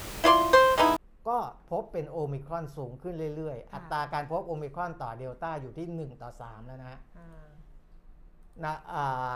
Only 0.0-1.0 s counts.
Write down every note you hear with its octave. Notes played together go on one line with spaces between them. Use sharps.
E4 F4 D5 C6
C5
G#3 B3 D#4 E4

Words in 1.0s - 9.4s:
ก็ พบเป็นโอมิครอนสูงขึ้นเรื่อยๆ อัตราการพบโอมิครอนต่อเดลต้าอยู่ที่ 1 ต่อ 3 แล้วนะ นะ